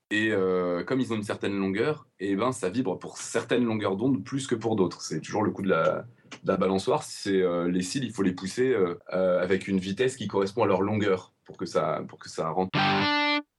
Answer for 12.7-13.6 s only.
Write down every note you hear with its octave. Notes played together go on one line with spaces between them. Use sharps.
D3 G3 G4
D4